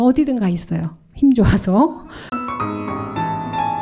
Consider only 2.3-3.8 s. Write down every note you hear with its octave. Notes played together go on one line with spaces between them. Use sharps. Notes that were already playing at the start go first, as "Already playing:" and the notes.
B3 E6
C#6
G#2 D#6
A1 C#6
E3 A5
B3
A5
G#5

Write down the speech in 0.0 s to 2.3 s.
어디든 가 있어요. 힘 좋아서.